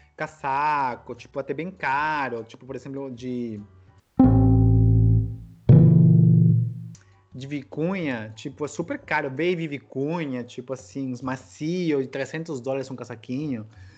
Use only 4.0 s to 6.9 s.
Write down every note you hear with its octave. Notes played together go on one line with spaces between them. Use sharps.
A1 C4
A#2 C#3 E3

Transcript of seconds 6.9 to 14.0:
de vicunha, tipo, é super caro, baby vicunha, tipo assim, uns macios, de 300 dólares um casaquinho.